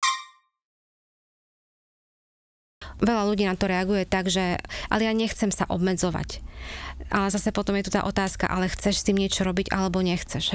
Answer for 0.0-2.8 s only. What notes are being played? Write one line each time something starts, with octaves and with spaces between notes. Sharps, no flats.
C6 D6 A#6